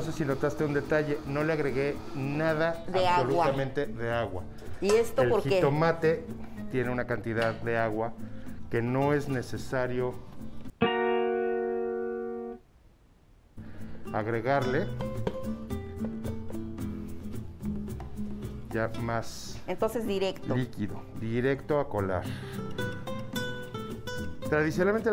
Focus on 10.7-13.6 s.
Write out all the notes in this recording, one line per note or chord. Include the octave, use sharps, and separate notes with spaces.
A#3 F#4 A#5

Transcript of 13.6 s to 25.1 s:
agregarle. Ya más Entonces directo. líquido, directo a colar. Tradicionalmente